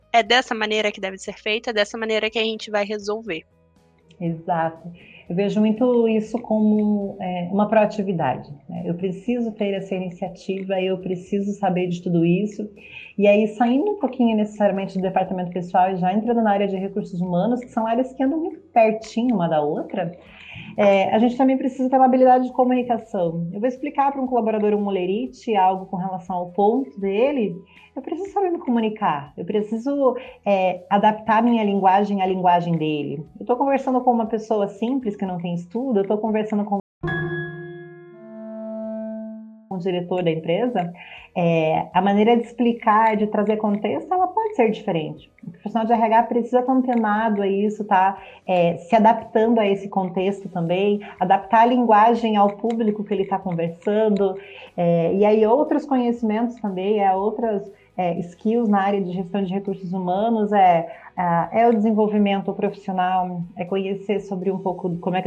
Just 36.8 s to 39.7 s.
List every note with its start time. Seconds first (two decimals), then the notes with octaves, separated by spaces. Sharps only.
37.03 D#3 F3 F4 G#6
38.10 A3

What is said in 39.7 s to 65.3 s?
o diretor da empresa, é, a maneira de explicar, de trazer contexto, ela pode ser diferente. O profissional de RH precisa estar antenado a isso, tá? É, se adaptando a esse contexto também, adaptar a linguagem ao público que ele está conversando, é, e aí outros conhecimentos também, é, outras é, skills na área de gestão de recursos humanos é, é, o desenvolvimento profissional, é conhecer sobre um pouco como é que